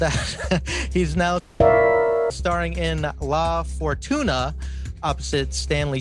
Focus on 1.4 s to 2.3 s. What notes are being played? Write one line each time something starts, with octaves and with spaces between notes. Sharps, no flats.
E4 A#4 C#5 D5 E5 F5